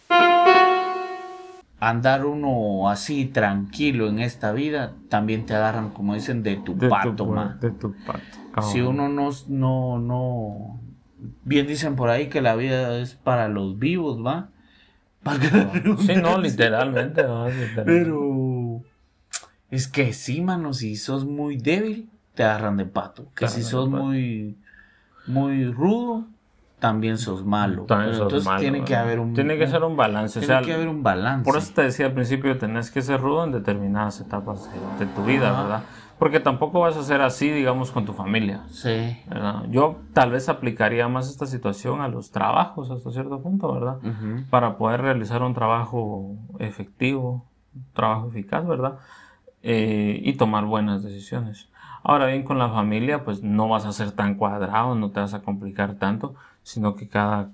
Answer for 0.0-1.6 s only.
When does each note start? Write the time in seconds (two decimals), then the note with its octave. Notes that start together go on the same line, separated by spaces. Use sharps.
0.11 F4
0.46 F#4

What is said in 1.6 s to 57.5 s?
andar uno así tranquilo en esta vida también te agarran, como dicen, de tu De pato, tu, ma. de tu pato. Si uno no, no, no, bien dicen por ahí que la vida es para los vivos, ¿va? Para Sí, no, literalmente. ¿verdad? Literalmente. Pero es que sí, mano, si sos muy débil, te agarran de pato. Que si sos muy, muy rudo, también sos malo. También Pero sos entonces malo, tiene que haber un Tiene que ser un balance. o tiene sea, que haber un balance. Por eso te decía al principio, tenés que ser rudo en determinadas etapas de, de tu vida, Ajá. ¿verdad? Porque tampoco vas a ser así, digamos, con tu familia. Sí. ¿verdad? Yo tal vez aplicaría más esta situación a los trabajos hasta cierto punto, ¿verdad? Para poder realizar un trabajo efectivo, un trabajo eficaz, ¿verdad? Eh, y tomar buenas decisiones. Ahora bien, con la familia, pues no vas a ser tan cuadrado, no te vas a complicar tanto, sino que cada,